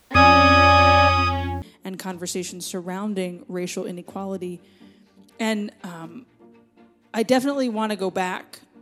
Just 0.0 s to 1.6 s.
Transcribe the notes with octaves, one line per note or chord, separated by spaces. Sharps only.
F2 C#4 D5 G#5 D#6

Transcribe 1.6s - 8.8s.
and conversation surrounding racial inequality. And um, I definitely want to go back